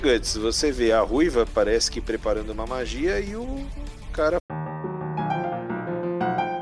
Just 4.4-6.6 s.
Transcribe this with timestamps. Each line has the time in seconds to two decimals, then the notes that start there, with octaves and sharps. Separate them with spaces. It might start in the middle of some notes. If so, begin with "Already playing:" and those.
4.50 D#2
4.66 D#2
4.84 F#3
5.01 D#2
5.17 B1 G#5
5.30 F3 G5
5.44 F5
5.52 A#2
5.70 B1
5.87 F3
6.03 F3
6.20 B1 F#5
6.37 F3 G5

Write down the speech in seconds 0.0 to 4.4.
Guts, você vê a ruiva, parece que preparando uma magia, e o cara